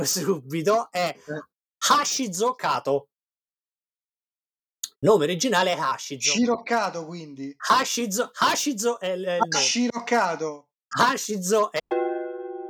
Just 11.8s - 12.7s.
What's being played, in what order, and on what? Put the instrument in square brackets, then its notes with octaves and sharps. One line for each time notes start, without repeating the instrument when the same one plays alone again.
[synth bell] F4 F#4 B4 D#5 G5